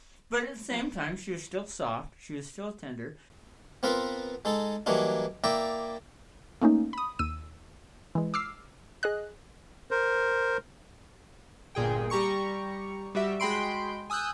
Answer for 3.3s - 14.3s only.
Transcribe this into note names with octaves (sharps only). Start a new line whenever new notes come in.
B3 C4 F4 A#4 B4 F5
G#3 D#4 A4
E3 F#3 G3 A#3 D4 D#4
A#3 E4 D5 E5 G5 A#5
A3 A#3 C#4 D#4
B5 D#6
D#2 E6 D#7
E3 G#3
D6 E6 F6 C7
G#4 D#5 F#6
A#4 C5
G1 A#2 G#4 G5
G3 G4 A#5 C#6 C#7
G3 F#4 G4 E5
G#3 F#4 G5 B5 C6 D7
G#5 D#6 E6 F#6 G6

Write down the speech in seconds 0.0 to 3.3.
but at the same time, she was still soft. She was still tender.